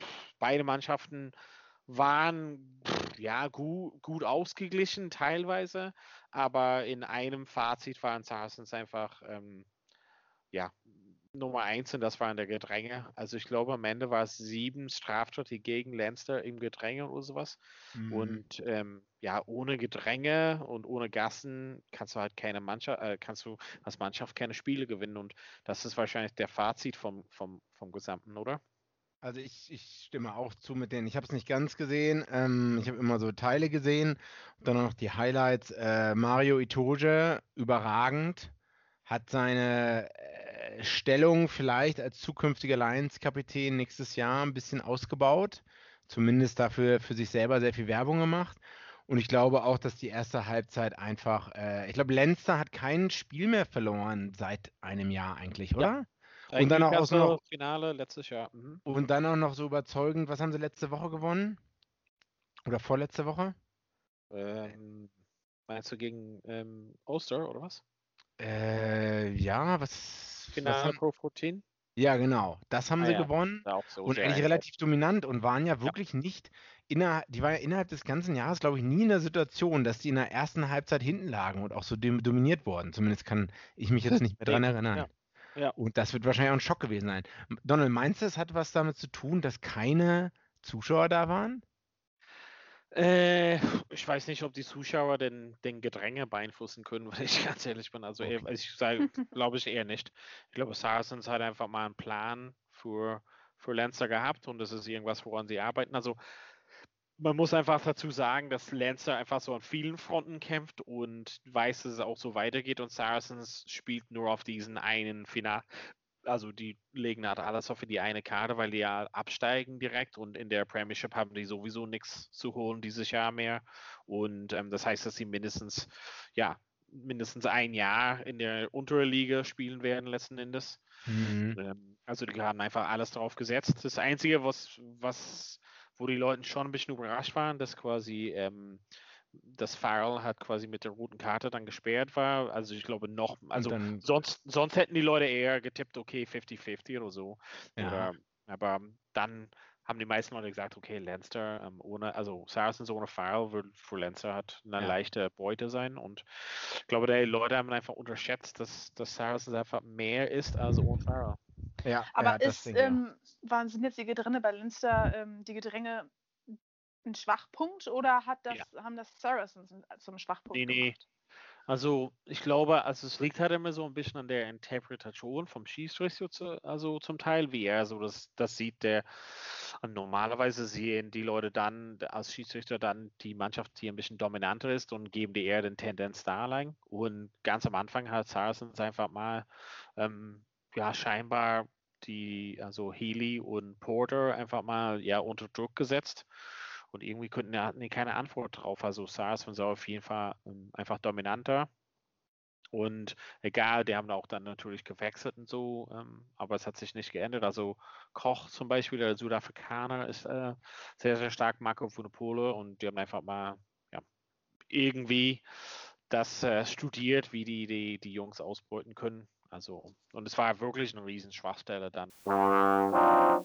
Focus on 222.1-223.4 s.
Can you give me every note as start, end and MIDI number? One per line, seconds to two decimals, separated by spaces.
222.28 222.87 43
222.93 223.35 53
222.93 223.35 54
222.93 223.35 60
222.93 223.35 62
222.93 223.35 63
222.93 223.35 65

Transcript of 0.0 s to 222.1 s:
beide Mannschaften waren ja gut, gut ausgeglichen teilweise, aber in einem Fazit waren Saracens einfach ähm, ja Nummer eins und das war in der Gedränge. Also ich glaube am Ende war es sieben Straftaten gegen Leinster im Gedränge oder sowas. Mhm. Und ähm, ja, ohne Gedränge und ohne Gassen kannst du halt keine Mannschaft, äh, kannst du als Mannschaft keine Spiele gewinnen. Und das ist wahrscheinlich der Fazit vom, vom, vom Gesamten, oder? Also ich, ich stimme auch zu mit denen. Ich habe es nicht ganz gesehen. Ähm, ich habe immer so Teile gesehen. Und dann noch die Highlights. Äh, Mario Itoje, überragend, hat seine äh, Stellung vielleicht als zukünftiger Lions-Kapitän nächstes Jahr ein bisschen ausgebaut. Zumindest dafür für sich selber sehr viel Werbung gemacht. Und ich glaube auch, dass die erste Halbzeit einfach, äh, ich glaube, Lenster hat kein Spiel mehr verloren seit einem Jahr eigentlich, oder? Und dann auch noch- Finale letztes Jahr. Mhm. Und dann auch noch so überzeugend, was haben sie letzte Woche gewonnen? Oder vorletzte Woche? Ähm, meinst du gegen ähm, Ulster oder was? Äh, ja, was, 14? Ja, genau. Das haben Ah sie ja. gewonnen. Ja, so Und eigentlich relativ dominant und waren ja wirklich nicht innerhalb, die waren ja innerhalb des ganzen Jahres, glaube ich, nie in der Situation, dass die in der ersten Halbzeit hinten lagen und auch so dom- dominiert wurden. Zumindest kann ich mich jetzt nicht mehr dran erinnern. ja. Ja. Und das wird wahrscheinlich auch ein Schock gewesen sein. Donald, meinst du, es hat was damit zu tun, dass keine Zuschauer da waren? Äh, ich weiß nicht, ob die Zuschauer den, den Gedränge beeinflussen können, wenn ich ganz ehrlich bin. Also, eher, Okay. also ich sage, glaube ich eher nicht. Ich glaube, Saracens hat einfach mal einen Plan für, für Lancer gehabt und das ist irgendwas, woran sie arbeiten. Also, man muss einfach dazu sagen, dass Lancer einfach so an vielen Fronten kämpft und weiß, dass es auch so weitergeht und Saracens spielt nur auf diesen einen Final. Also die legen halt alles auf die eine Karte, weil die ja absteigen direkt und in der Premiership haben die sowieso nichts zu holen dieses Jahr mehr. Und ähm, das heißt, dass sie mindestens, ja, mindestens ein Jahr in der unteren Liga spielen werden letzten Endes. Mhm. Ähm, also die haben einfach alles drauf gesetzt. Das Einzige, was, was, wo die Leute schon ein bisschen überrascht waren, dass quasi ähm, das Farrell hat quasi mit der roten Karte dann gesperrt war. Also ich glaube noch, also dann- sonst, sonst hätten die Leute eher getippt, okay, 50-50 oder so. Ja. Oder, aber dann haben die meisten Leute gesagt, okay, Lancer ähm, ohne, also Saracens ohne Farrell wird für Lancer hat eine Ja. leichte Beute sein. Und ich glaube, die Leute haben einfach unterschätzt, dass, dass Saracens einfach mehr ist als ohne Farrell. Ja, Aber ja, das ist, auch. ähm, waren, sind jetzt die Gedränge bei Linster, ähm, die Gedränge ein Schwachpunkt oder hat das, haben das Saracens zum Schwachpunkt Nee, nee. gemacht? Also ich glaube, also es liegt halt immer so ein bisschen an der Interpretation vom Schiedsrichter, zu, also zum Teil, wie er so das, das sieht. Der normalerweise sehen die Leute dann als Schiedsrichter dann die Mannschaft, die ein bisschen dominanter ist und geben die eher den Tendenz da lang. Und ganz am Anfang hat Saracens einfach mal ähm, ja scheinbar die, also Healy und Porter einfach mal ja unter Druck gesetzt. Und irgendwie könnten hatten die keine Antwort drauf. Also Sars von Sau auf jeden Fall ähm, einfach dominanter. Und egal, die haben auch dann natürlich gewechselt und so, ähm, aber es hat sich nicht geändert. Also Koch zum Beispiel, der Südafrikaner, ist äh, sehr, sehr stark Marco Funopole und die haben einfach mal ja, irgendwie das äh, studiert, wie die, die die Jungs ausbeuten können. Also, und es war wirklich eine riesen Schwachstelle dann.